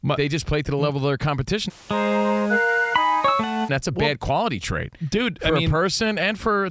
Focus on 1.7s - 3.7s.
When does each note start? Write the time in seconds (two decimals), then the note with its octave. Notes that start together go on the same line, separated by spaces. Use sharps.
1.91 G#3 C5 A#5
2.49 A#4 F5 F#6
2.96 D#4 G#5 B5
3.24 C#5 E6
3.39 A3 F#5 A5